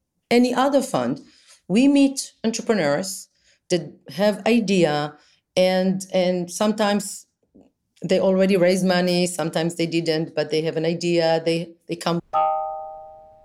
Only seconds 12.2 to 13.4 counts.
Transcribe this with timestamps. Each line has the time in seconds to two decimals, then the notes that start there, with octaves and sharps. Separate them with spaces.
12.33 D#5 G5 A5 D#6 E6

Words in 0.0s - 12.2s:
any other fund. We meet entrepreneurs that have idea and and sometimes they already raise money sometimes they didn't but they have an idea they they come